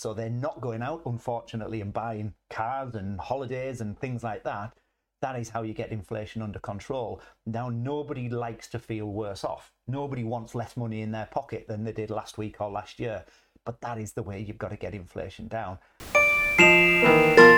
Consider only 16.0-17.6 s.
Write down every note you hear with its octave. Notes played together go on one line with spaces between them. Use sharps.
D5 D7
F3 D#5 C7 E7 F7
D#3 E3 A#3
B2 F3 A#4 F5 C6 A6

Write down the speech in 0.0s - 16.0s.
So they're not going out, unfortunately, and buying cars and holidays and things like that that is how you get inflation under control. Now, nobody likes to feel worse off. Nobody wants less money in their pocket than they did last week or last year. But that is the way you've got to get inflation down.